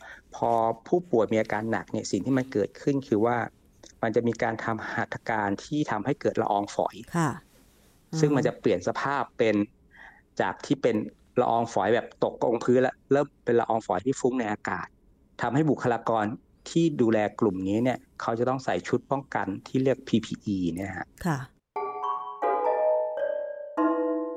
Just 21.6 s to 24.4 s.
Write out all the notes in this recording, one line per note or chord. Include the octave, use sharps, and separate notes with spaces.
G#4 F#5 A5
B5 C#6
F#4 A4 B4 C#5 F5 G#5
D#5 A5 A#5
C#5 D5
D#4 E4 B4 E5 C6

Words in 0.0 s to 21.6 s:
พอผู้ป่วยมีอาการหนักเนี่ยสิ่งที่มันเกิดขึ้นคือว่ามันจะมีการทำหัตถการที่ทำให้เกิดละอองฝอยค่ะซึ่งมันจะเปลี่ยนสภาพเป็นจากที่เป็นละอองฝอยแบบตกกองพื้นแล้วเริ่มเป็นละอองฝอยที่ฟุ้งในอากาศทำให้บุคลากร ที่ดูแลกลุ่มนี้เนี่ยเขาจะต้องใส่ชุดป้องกันที่เรียก PPE เนี่ยฮะค่ะ